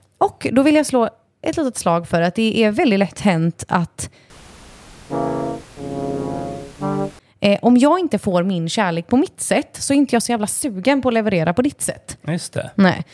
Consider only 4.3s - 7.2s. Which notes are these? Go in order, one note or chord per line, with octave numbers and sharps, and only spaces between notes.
E2 C#3 E3 A#3
G#1 F2 C#3
D3 G3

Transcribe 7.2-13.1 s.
eh, om jag inte får min kärlek på mitt sätt så är inte jag så jävla sugen på att leverera på ditt sätt. Just det. Nej.